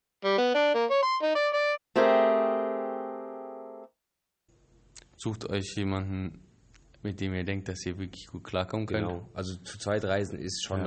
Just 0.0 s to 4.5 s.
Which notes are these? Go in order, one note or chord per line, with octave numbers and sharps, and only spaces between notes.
G3
B3
D4
A#3
C#5
C6
D#4
D5
D5
A3 C4 G4 G#4 A#4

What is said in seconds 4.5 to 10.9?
sucht euch jemanden, mit dem ihr denkt, dass ihr wirklich gut klarkommen könnt. genau. Also zu zweit reisen ist schon Ja.